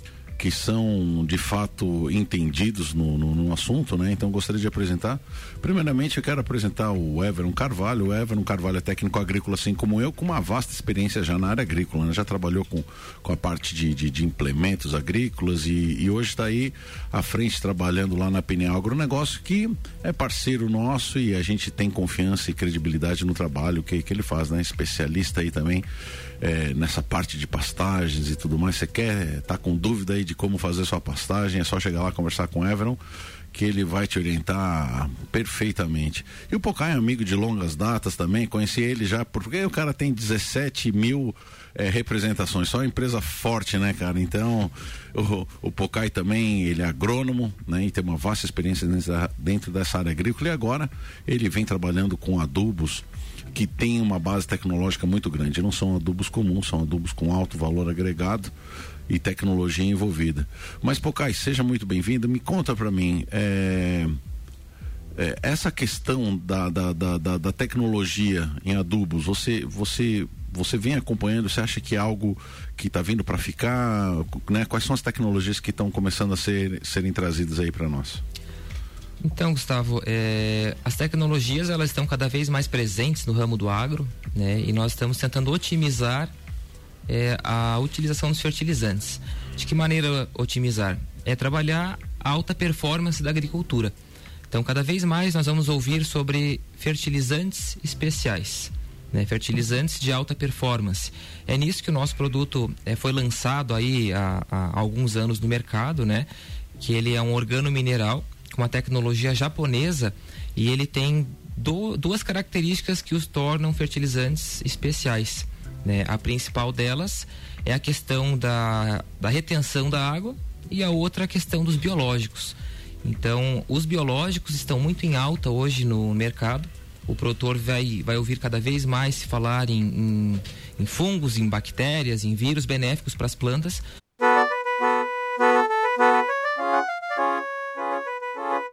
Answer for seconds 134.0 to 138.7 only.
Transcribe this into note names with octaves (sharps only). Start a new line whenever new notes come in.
B3 F#4 A4 B4
D5
B4
B4
B3 F#4 A4
B3 F#4 A4 B4
A4
A4
B4
B3 F#4 A4 B4
B4
C#5
D5
C#4 F4 G#4 F5
F#5
F5
F5
D5
C#4 F4 G#4 C#5
C#4 F4 G#4 B4
C#5
B4
B4
C#4 F4 G#4 A4
B4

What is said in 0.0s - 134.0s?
que são de fato entendidos no, no, no, assunto, né? Então gostaria de apresentar. Primeiramente, eu quero apresentar o Everon Carvalho. O Everon Carvalho é técnico agrícola, assim como eu, com uma vasta experiência já na área agrícola, né? Já trabalhou com, com a parte de, de, de implementos agrícolas e, e hoje está aí à frente trabalhando lá na Pneu Agronegócio, que é parceiro nosso e a gente tem confiança e credibilidade no trabalho que, que ele faz, né? Especialista aí também é, nessa parte de pastagens e tudo mais. Você quer tá com dúvida aí de como fazer sua pastagem? É só chegar lá conversar com o Everon que ele vai te orientar perfeitamente. E o Pocai é amigo de longas datas também, conheci ele já, porque o cara tem 17 mil é, representações, só uma empresa forte, né, cara? Então, o, o Pocai também, ele é agrônomo, né, e tem uma vasta experiência dentro, dentro dessa área agrícola, e agora ele vem trabalhando com adubos que tem uma base tecnológica muito grande. Não são adubos comuns, são adubos com alto valor agregado e tecnologia envolvida. Mas Pocai, seja muito bem-vindo. Me conta para mim, é, é, essa questão da, da, da, da, tecnologia em adubos, você, você, você vem acompanhando? Você acha que é algo que está vindo para ficar? Né? Quais são as tecnologias que estão começando a ser, serem trazidas aí para nós? Então, Gustavo, é, as tecnologias elas estão cada vez mais presentes no ramo do agro, né? E nós estamos tentando otimizar é, a utilização dos fertilizantes. De que maneira otimizar? É trabalhar a alta performance da agricultura. Então, cada vez mais nós vamos ouvir sobre fertilizantes especiais. Né, fertilizantes de alta performance. É nisso que o nosso produto é, foi lançado aí há, há, alguns anos no mercado, né? Que ele é um organo mineral uma tecnologia japonesa e ele tem do, duas características que os tornam fertilizantes especiais. Né? A principal delas é a questão da, da retenção da água e a outra a questão dos biológicos. Então, os biológicos estão muito em alta hoje no mercado. O produtor vai, vai ouvir cada vez mais se falar em, em, em fungos, em bactérias, em vírus benéficos para as plantas,